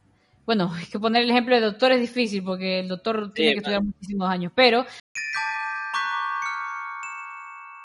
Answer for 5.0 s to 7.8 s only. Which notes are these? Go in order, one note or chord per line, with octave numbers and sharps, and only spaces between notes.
A6 A#6 D7 D#7
A5 D6 G6 B6
A#5 C#6 D6 F#6 G6 B6
F6 C#7
E7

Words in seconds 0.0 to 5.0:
Bueno, hay que poner el ejemplo de doctor es difícil porque el doctor tiene que estudiar muchísimos años, pero,